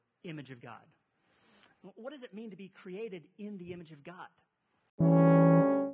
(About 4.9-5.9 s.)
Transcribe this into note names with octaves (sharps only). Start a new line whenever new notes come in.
D2 E3 G3 C#4